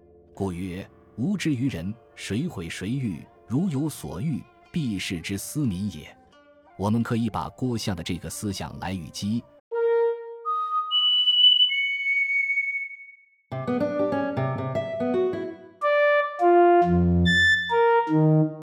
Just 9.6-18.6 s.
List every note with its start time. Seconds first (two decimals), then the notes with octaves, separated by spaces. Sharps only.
9.72 A#4
10.46 D#6
10.92 F#7
11.70 C#7
13.52 C3
13.67 B3
13.80 D4
13.99 G4
14.12 C#4
14.37 C3
14.58 C3
14.75 E5
15.00 B3
15.14 F#4
15.33 E4
15.82 D5
16.40 F4
16.84 F2
17.26 A6
17.71 A#4
18.09 D#3